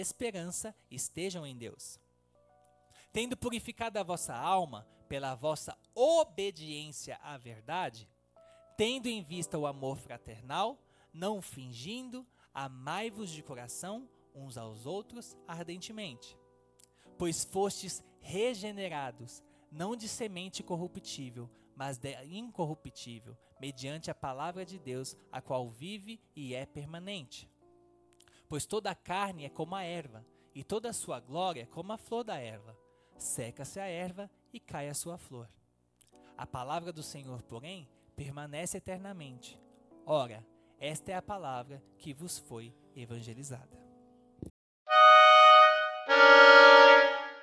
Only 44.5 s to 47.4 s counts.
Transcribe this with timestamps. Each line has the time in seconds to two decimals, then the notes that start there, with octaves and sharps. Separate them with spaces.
44.90 D#5 F#5
46.09 C#4 D4 A#4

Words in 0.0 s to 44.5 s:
esperança estejam em Deus. Tendo purificado a vossa alma pela vossa obediência à verdade, tendo em vista o amor fraternal, não fingindo, amai-vos de coração uns aos outros ardentemente. Pois fostes regenerados, não de semente corruptível, mas de incorruptível, mediante a palavra de Deus, a qual vive e é permanente. Pois toda a carne é como a erva, e toda a sua glória é como a flor da erva. Seca-se a erva e cai a sua flor. A palavra do Senhor, porém, permanece eternamente. Ora, esta é a palavra que vos foi evangelizada.